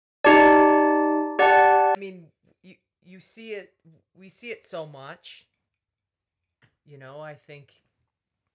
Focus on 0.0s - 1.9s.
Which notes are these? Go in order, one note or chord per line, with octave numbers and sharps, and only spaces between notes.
D#4 G4 D5 A5
G4 D5 F#5 A5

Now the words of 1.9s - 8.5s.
mean, you you see it we see it so much. You know, I think